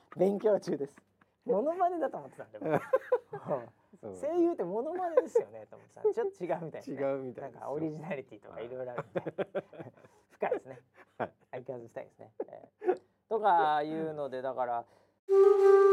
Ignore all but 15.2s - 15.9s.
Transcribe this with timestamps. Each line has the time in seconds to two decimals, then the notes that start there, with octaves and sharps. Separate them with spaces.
15.29 G4
15.44 G#4
15.57 G4